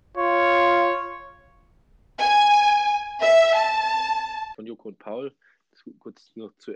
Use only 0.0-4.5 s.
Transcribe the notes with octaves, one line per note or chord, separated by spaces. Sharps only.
F4 C#5
G#5
E5
A5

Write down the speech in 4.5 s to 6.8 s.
von Joko und Paul. Kurz noch zur